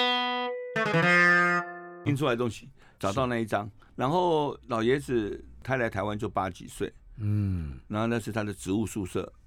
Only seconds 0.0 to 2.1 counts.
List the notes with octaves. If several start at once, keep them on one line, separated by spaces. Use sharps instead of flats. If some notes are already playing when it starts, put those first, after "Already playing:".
Already playing: B3
A3
G#3
E3
F3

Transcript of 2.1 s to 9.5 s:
印出来的东西，找到那一张。然后老爷子他来台湾就八几岁，嗯。然后那是他的职务宿舍。